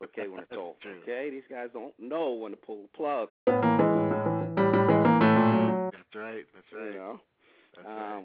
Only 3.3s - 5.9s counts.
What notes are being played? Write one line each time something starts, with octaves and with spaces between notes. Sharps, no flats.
A2 B3
E3 A#3
E3 G#3
A2
A2
E3
E3
A2 G3
A2 G3
E3 G#3
E3 A#3
A2 A3
A#2
F#3
F#3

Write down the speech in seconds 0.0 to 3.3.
Okay, when it's over. Okay, these guys don't know when to pull the plug.